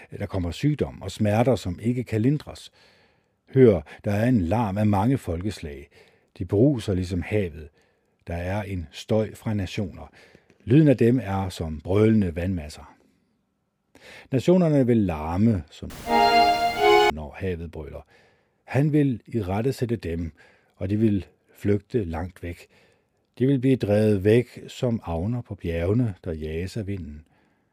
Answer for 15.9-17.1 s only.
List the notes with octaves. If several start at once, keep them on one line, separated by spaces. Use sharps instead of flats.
A#3 D#4 G#4 F5
F4 G#4 F#5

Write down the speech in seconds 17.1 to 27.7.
når havet brøler. Han vil i rette sætte dem, og de vil flygte langt væk. De vil blive drevet væk som avner på bjergene, der jages af vinden.